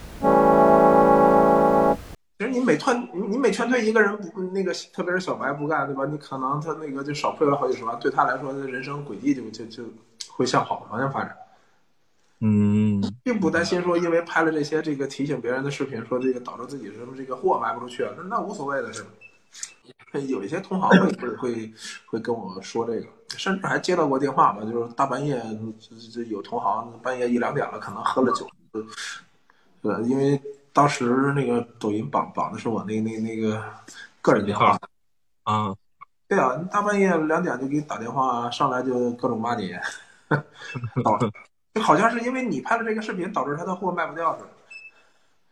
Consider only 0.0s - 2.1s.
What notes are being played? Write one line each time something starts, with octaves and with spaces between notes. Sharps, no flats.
E3 G3 A3 C#4